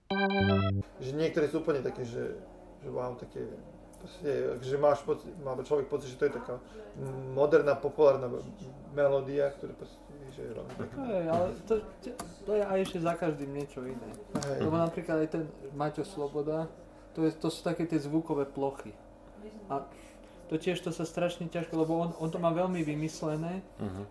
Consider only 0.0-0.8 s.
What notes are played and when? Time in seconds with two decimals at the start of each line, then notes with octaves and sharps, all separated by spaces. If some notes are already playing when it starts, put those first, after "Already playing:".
0.11 G3 G5
0.30 G5
0.40 G2
0.49 E5